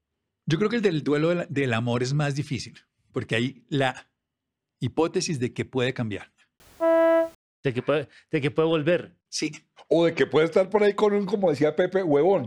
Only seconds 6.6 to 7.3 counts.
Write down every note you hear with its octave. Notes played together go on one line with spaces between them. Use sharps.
E4